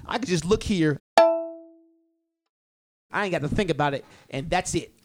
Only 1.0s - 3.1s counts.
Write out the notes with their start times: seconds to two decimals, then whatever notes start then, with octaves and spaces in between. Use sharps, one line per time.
1.18 E4 A5